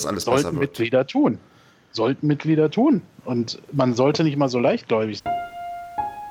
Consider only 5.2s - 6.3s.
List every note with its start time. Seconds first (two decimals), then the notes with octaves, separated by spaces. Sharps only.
5.26 F5
5.98 G#5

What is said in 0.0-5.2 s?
alles Sollten besser wird? Mitglieder tun. Sollten Mitglieder tun. Und man sollte nicht mal so leichtgläubig